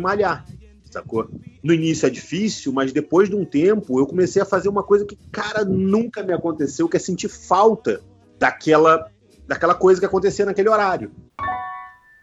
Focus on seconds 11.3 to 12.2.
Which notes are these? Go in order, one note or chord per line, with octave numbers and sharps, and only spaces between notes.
F#5 B5 C#6 A6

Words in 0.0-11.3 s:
malhar sacou? No início é difícil, mas depois de um tempo eu comecei a fazer uma coisa que, cara, nunca me aconteceu, que é sentir falta daquela, daquela coisa que acontecia naquele horário,